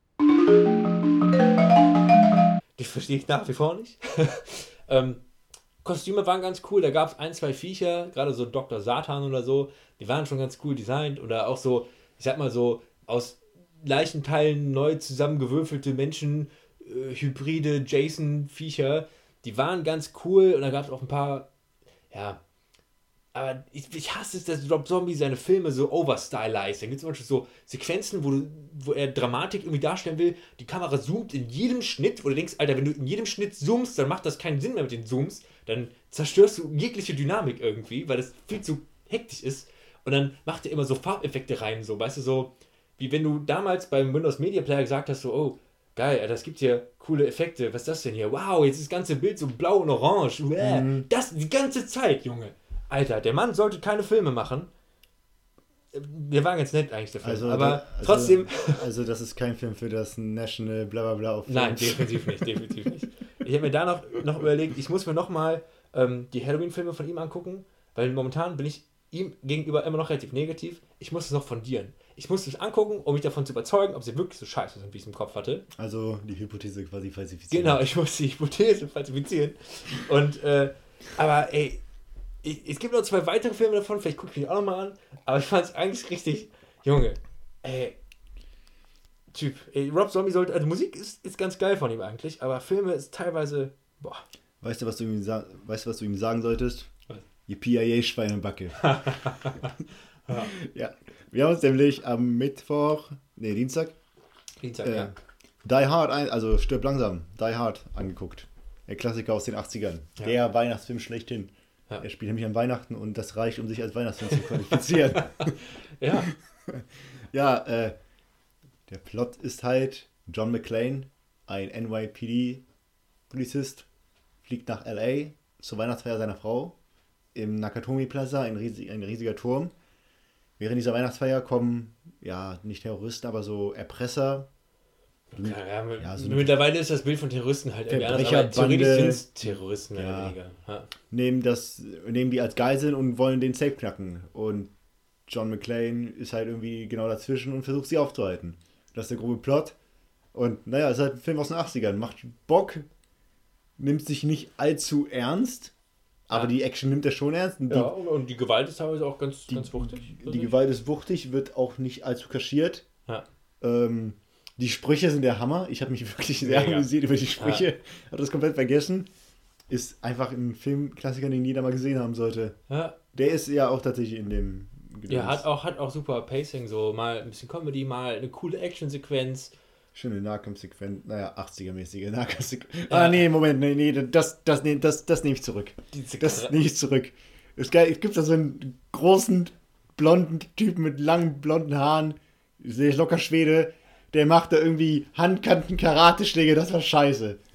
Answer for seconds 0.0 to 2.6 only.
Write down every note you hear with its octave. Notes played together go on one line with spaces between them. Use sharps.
D4
E4
F4
F3 G#4
A3
F3
D4
F3
C5
A3 B4
F3 E5
F5
D4 G#5
F3 G#5
G#3 F5
E5
F3 F5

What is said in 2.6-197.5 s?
Das verstehe ich nach wie vor nicht. ähm, Kostüme waren ganz cool. Da gab es ein, zwei Viecher, gerade so Dr. Satan oder so. Die waren schon ganz cool designt. Oder auch so, ich sag mal so, aus Leichenteilen neu zusammengewürfelte Menschen, äh, hybride Jason-Viecher. Die waren ganz cool. Und da gab es auch ein paar, ja, aber ich, ich hasse es, dass Rob Zombie seine Filme so overstylized. Da gibt es zum Beispiel so Sequenzen, wo, du, wo er Dramatik irgendwie darstellen will. Die Kamera zoomt in jedem Schnitt, wo du denkst, Alter, wenn du in jedem Schnitt zoomst, dann macht das keinen Sinn mehr mit den Zooms. Dann zerstörst du jegliche Dynamik irgendwie, weil das viel zu hektisch ist. Und dann macht er immer so Farbeffekte rein, so, weißt du, so, wie wenn du damals beim Windows Media Player gesagt hast, so, oh, geil, das gibt hier coole Effekte. Was ist das denn hier? Wow, jetzt ist das ganze Bild so blau und orange. Mhm. Das die ganze Zeit, Junge. Alter, der Mann sollte keine Filme machen. Der war ganz nett eigentlich, der Film. Also, aber da- also, trotzdem. Also, das ist kein Film für das National Blablabla auf Nein, definitiv nicht, definitiv nicht. Ich habe mir da noch, noch überlegt, ich muss mir nochmal ähm, die Halloween-Filme von ihm angucken, weil momentan bin ich ihm gegenüber immer noch relativ negativ. Ich muss es noch fundieren. Ich muss es angucken, um mich davon zu überzeugen, ob sie wirklich so scheiße sind, wie ich es im Kopf hatte. Also, die Hypothese quasi falsifiziert. Genau, ich muss die Hypothese falsifizieren. Und, äh, aber ey, ich, es gibt noch zwei weitere Filme davon, vielleicht gucke ich mich auch nochmal an, aber ich fand es eigentlich richtig, Junge, ey, Typ, ey, Rob Zombie sollte, also Musik ist, ist ganz geil von ihm eigentlich, aber Filme ist teilweise, boah, Weißt du, was du ihm, weißt, du, was du ihm sagen solltest? Was? Die PIA-Schweinebacke. ja. Wir haben uns nämlich am Mittwoch, nee, Dienstag, Dienstag, äh, ja. Die Hard, also Stirb langsam, Die Hard angeguckt. Der Klassiker aus den 80ern. Ja. Der Weihnachtsfilm schlechthin. Ja. Er spielt nämlich an Weihnachten und das reicht, um sich als Weihnachtsfilm zu qualifizieren. Ja. ja, äh, der Plot ist halt, John McClane, ein NYPD-Polizist, fliegt nach L.A. zur Weihnachtsfeier seiner Frau im Nakatomi Plaza, ein, riesig, ein riesiger Turm. Während dieser Weihnachtsfeier kommen, ja, nicht Terroristen, aber so Erpresser. Ja, ja, so mittlerweile ist das Bild von Terroristen halt irgendwie anders, aber theoretisch sind es Terroristen Ja. weniger. Ja. nehmen, das, nehmen die als Geiseln und wollen den Safe knacken. Und John McClane ist halt irgendwie genau dazwischen und versucht sie aufzuhalten. Das ist der grobe Plot. Und naja, es ist halt ein Film aus den 80ern. Macht Bock, nimmt sich nicht allzu ernst, aber die Action nimmt er schon ernst. Und die, Ja, und, die Gewalt ist teilweise auch ganz, die, ganz wuchtig. die Gewalt ist wuchtig, wird auch nicht allzu kaschiert. Ja. Ähm, die Sprüche sind der Hammer. Ich habe mich wirklich sehr Mega. amüsiert über die Sprüche. Habe das komplett vergessen. Ist einfach ein Filmklassiker, den jeder mal gesehen haben sollte. Ja, Der ist ja auch tatsächlich in dem. ja hat, auch, hat auch super Pacing, so mal ein bisschen Comedy, mal eine coole Actionsequenz. Schöne Nahkampfsequenz, naja, 80er-mäßige Nahkampfsequenz. Ah, nee, Moment, nee, nee, das, das, nee, das, das nehme ich zurück. Das nehme ich zurück. Es, gibt da so einen großen, blonden Typen mit langen, blonden Haaren, sehr locker Schwede, der macht da irgendwie Handkanten-Karate-Schläge, das war scheiße.